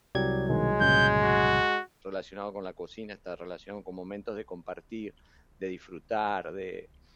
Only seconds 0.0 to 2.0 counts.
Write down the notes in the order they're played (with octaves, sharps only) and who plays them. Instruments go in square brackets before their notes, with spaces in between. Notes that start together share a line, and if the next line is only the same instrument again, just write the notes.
[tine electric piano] C2 F#3 G#6 [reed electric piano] G4 D5
[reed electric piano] B2 D#3 [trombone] G#3
[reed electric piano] G2 A#2 C#3 [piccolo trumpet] G6
[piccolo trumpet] F#4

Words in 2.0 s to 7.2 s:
relacionado con la cocina está relacionado con momentos de compartir, de disfrutar, de,